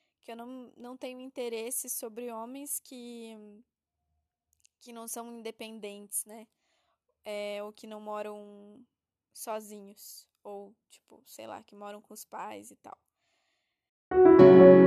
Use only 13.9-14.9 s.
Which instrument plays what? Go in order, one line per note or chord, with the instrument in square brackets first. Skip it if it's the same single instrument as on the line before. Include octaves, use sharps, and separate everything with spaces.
[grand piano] F#4
E4
[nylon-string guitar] C#3 F#3 B3 F#4 [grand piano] C#4
[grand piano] C#4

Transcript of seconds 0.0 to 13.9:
que eu não, não tenho interesse sobre homens que que não são independentes, né? É, ou que não moram sozinhos, ou tipo, sei lá, que moram com os pais e tal.